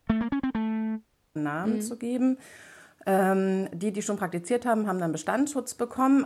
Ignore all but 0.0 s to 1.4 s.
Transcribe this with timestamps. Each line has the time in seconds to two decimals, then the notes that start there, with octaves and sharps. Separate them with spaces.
0.10 A3
0.21 A#3
0.32 C#4
0.43 C4
0.55 A3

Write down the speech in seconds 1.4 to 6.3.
Namen mhm. zu geben ähm, die, die schon praktiziert haben, haben dann Bestandsschutz bekommen.